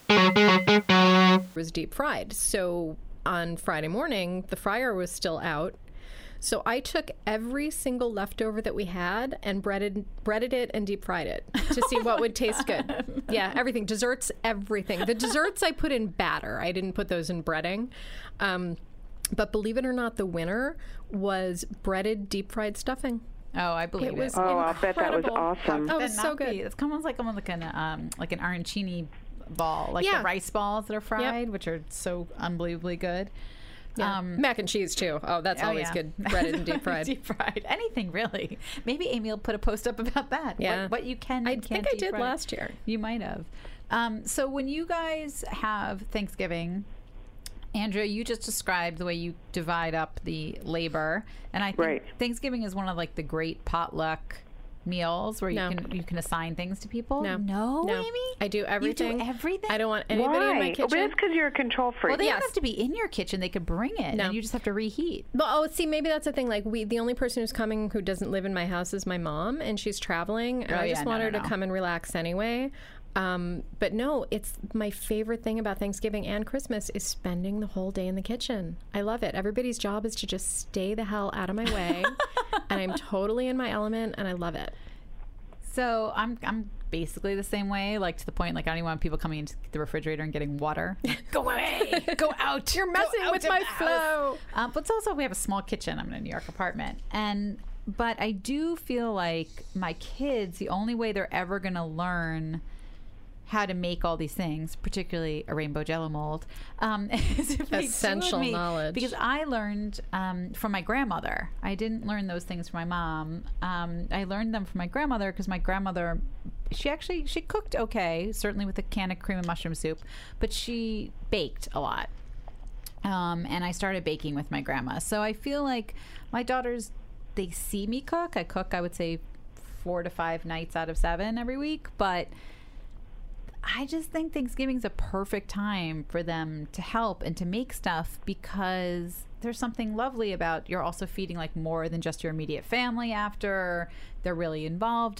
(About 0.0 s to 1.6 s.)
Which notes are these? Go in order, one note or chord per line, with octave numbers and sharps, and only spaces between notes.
G#3
F#3
G#3
F#3
G#3
F#3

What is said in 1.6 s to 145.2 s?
was deep fried. So on Friday morning, the fryer was still out. So I took every single leftover that we had and breaded breaded it and deep fried it to see what would taste good. Yeah, everything, desserts, everything. The desserts I put in batter. I didn't put those in breading. Um, but believe it or not, the winner was breaded deep fried stuffing. oh, I believe It was Oh, I'll bet that was incredible. awesome. Oh, it That was so not be- good. It's almost like almost like an um, like an arancini ball, like Yeah. the rice balls that are fried, which are so unbelievably good. Yeah. Um, Mac and cheese too. Oh, that's Oh, always yeah. good. Breaded and deep fried. deep fried. Anything really. Maybe Amy will put a post up about that. Yeah. What, what you can. I and think can't I did fry. last year. You might have. Um, so when you guys have Thanksgiving, Andrea, you just described the way you divide up the labor, and I think Right. Thanksgiving is one of like the great potluck meals where you No. can you can assign things to people. No. no, No. Amy. I do everything. You do everything. I don't want anybody Why? in my but kitchen. that's because you're a control freak. Well, they Yes. don't have to be in your kitchen. They could bring it, No. and you just have to reheat. Well, oh, see, maybe that's the thing. Like, we, the only person who's coming who doesn't live in my house is my mom, and she's traveling, and Oh, I yeah, just no, want no, her to no. come and relax anyway. Um, but no, it's my favorite thing about Thanksgiving and Christmas is spending the whole day in the kitchen. I love it. Everybody's job is to just stay the hell out of my way, and I'm totally in my element, and I love it. So I'm I'm basically the same way, like to the point like I don't even want people coming into the refrigerator and getting water. go away, go out. You're messing out with my flow. Um, but it's also we have a small kitchen. I'm in a New York apartment, and but I do feel like my kids, the only way they're ever going to learn how to make all these things, particularly a rainbow jello mold, um, is if they do with Essential knowledge. Because I learned um, from my grandmother. I didn't learn those things from my mom. Um, I learned them from my grandmother because my grandmother, she actually she cooked okay, certainly with a can of cream and mushroom soup, but she baked a lot. Um, and I started baking with my grandma. So I feel like my daughters, they see me cook. I cook, I would say, four to five nights out of seven every week, but I just think Thanksgiving's a perfect time for them to help and to make stuff because there's something lovely about you're also feeding like more than just your immediate family after. They're really involved